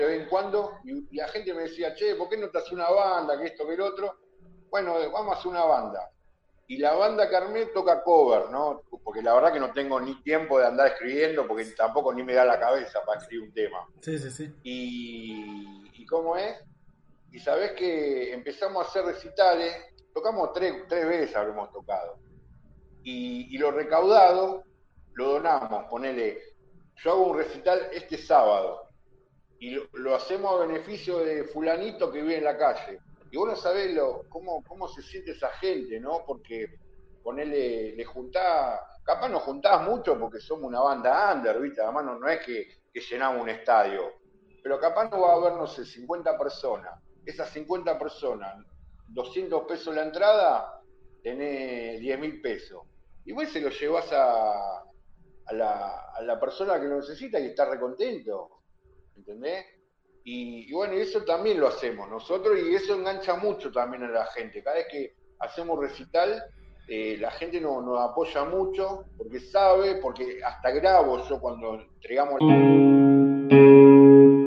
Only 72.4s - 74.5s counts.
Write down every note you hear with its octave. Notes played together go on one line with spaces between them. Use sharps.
D#3
C#3
C#3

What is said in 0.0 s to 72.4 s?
vez en cuando, y, la gente me decía, che, ¿por qué no te haces una banda, que esto, que el otro? Bueno, vamos a hacer una banda. Y la banda que armé toca cover, ¿no? Porque la verdad que no tengo ni tiempo de andar escribiendo, porque tampoco ni me da la cabeza para escribir un tema. Sí, sí, sí. Y, cómo es? Y sabés que empezamos a hacer recitales, tocamos tres, tres veces habremos tocado. Y, y lo recaudado lo donamos, ponele, yo hago un recital este sábado y lo, hacemos a beneficio de fulanito que vive en la calle. Y vos no sabés lo, cómo, cómo se siente esa gente, ¿no? Porque ponele, le juntás, capaz nos juntás mucho porque somos una banda under, ¿viste? Además no, es que, que, llenamos un estadio, pero capaz no va a haber, no sé, 50 personas. Esas 50 personas, 200 pesos la entrada, tenés 10 mil pesos. Y vos se lo llevas a, a la, persona que lo necesita y está recontento. ¿Entendés? Y, bueno, eso también lo hacemos nosotros y eso engancha mucho también a la gente. Cada vez que hacemos recital, eh, la gente nos, nos apoya mucho porque sabe, porque hasta grabo yo cuando entregamos